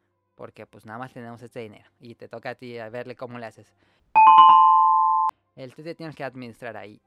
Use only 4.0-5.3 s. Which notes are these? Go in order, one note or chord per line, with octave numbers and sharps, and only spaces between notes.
A5
C6
C6
B5